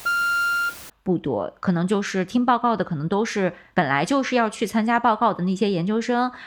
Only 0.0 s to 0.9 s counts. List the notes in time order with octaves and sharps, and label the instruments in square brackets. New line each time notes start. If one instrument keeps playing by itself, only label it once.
[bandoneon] F6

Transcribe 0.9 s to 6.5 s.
不多，可能就是听报告的，可能都是本来就是要去参加报告的那些研究生，